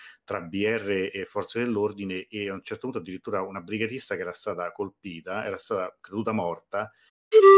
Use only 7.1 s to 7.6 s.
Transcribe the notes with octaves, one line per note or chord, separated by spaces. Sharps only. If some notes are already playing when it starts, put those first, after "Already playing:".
A4
G4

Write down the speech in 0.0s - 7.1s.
tra BR e Forze dell'Ordine e a un certo punto addirittura una brigatista che era stata colpita, era stata creduta morta